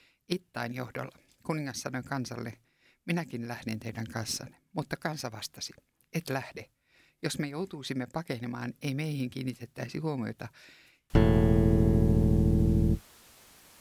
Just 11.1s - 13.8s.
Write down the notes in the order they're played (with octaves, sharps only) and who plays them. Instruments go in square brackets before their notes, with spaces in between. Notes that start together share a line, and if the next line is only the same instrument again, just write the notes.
[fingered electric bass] E1 A2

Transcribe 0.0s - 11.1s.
Ittain johdolla. Kuningas sanoi kansalle, minäkin lähden teidän kanssanne, mutta kansa vastasi, et lähde. Jos me joutuisimme pakenemaan, ei meihin kiinnitettäisi huomiota.